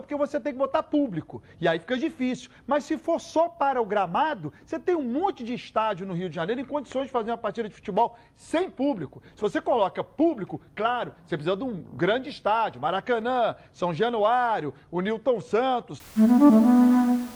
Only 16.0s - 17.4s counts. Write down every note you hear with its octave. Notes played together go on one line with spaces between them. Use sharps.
A3
B3
D4
A3
B3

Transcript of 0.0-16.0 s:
porque você tem que botar público. E aí fica difícil. Mas se for só para o gramado, você tem um monte de estádio no Rio de Janeiro em condições de fazer uma partida de futebol sem público. Se você coloca público, claro, você precisa de um grande estádio, Maracanã, São Januário, o Newton Santos,